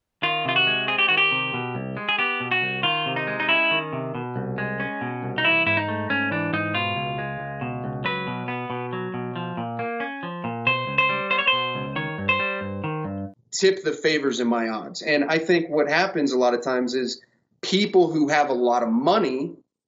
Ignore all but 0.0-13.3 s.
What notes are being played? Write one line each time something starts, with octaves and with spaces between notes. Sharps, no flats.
D#3 F4
C3 F4
F#4
G#3
C4 G#4
G4
D#3 F#4
G4
C3
B2
C2
G#3
G#4
B3 G4
B2
F#4
C2
D#3 F4
C3
D#4
G#3
D#4
C#4 E4
D#3
C3
B2
C2
G#3
C#4
B2
C2
D#4
E3 E4
G#2 E4
D#4
A3
G#2 C#4
E3 D4
G#2 D#4
B2 F4
C#2
G#3
C#2
B2
C#2
F#3 B4
B2
B3
B2
F#3
B2
F3
A#2
A#3
C#4
F3
A#2
B2 C5
C#2
C5
G3
B3 C5
C#5
B2 C5
C#2
D#3 C#5
G2
C5
G3
G2
D#3
G2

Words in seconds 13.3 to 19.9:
tip the favors in my odds. And I think what happens a lot of times is people who have a lot of money